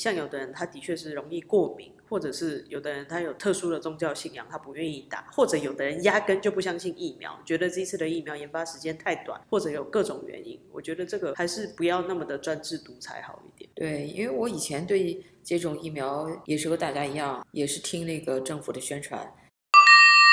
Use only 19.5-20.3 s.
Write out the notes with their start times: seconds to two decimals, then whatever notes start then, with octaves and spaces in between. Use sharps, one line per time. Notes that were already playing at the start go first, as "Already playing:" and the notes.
19.74 D6
19.87 A#6